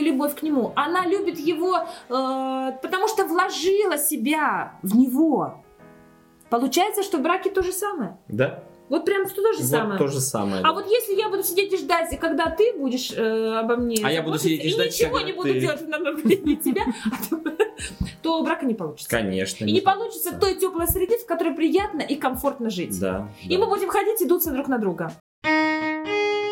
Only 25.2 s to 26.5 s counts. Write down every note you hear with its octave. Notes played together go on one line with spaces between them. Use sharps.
D#4
G#4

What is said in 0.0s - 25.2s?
любовь к нему. Она любит его, э, потому что вложила себя в него. Получается, что в браке то же самое. Да? Вот прям то же Вот самое. то же самое. А да. вот если я буду сидеть и ждать, и когда ты будешь э, обо мне А я буду сидеть и ждать, ничего когда не буду ты- делать направлении тебя, а то- брака не получится. Конечно. И не получится той теплой среды, в которой приятно и комфортно жить. Да. И да, мы будем ходить и дуться друг на друга.